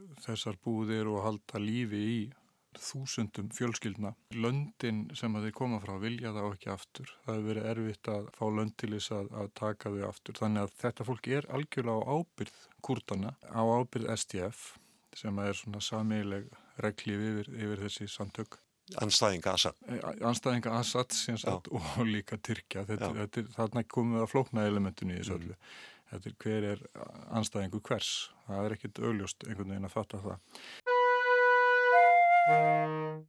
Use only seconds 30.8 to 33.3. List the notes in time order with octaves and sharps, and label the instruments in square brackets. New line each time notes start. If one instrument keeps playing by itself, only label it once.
[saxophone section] B4
[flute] F5
[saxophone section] D#3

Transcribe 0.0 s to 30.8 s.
þessar búðir og halda lífi í þúsundum fjölskyldna. Löndin sem þeir koma frá vilja þá ekki aftur. Það hefur verið erfitt að fá lönd til þess að, að taka þau aftur. Þannig að þetta fólk er algjörlega á ábyrð kurdana, á ábyrð STF sem er svona samíleg reglíf yfir, yfir þessi samtök. Anstæðinga Assad. Anstæðinga Assad sagt, og líka Tyrkja. Þetta, þetta, þarna komum við að flókna elementinu í þessu öllu. Mm. Þetta er hver er anstæðingu hvers. Það er ekkit augljóst einhvern veginn að fatta það.